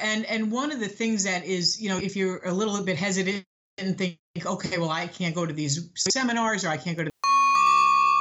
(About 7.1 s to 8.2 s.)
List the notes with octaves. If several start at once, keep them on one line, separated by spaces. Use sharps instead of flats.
C#6
D6
D6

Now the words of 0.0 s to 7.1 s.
And and one of the things that is, you know, if you're a little bit hesitant and think, okay, well, I can't go to these seminars or I can't go to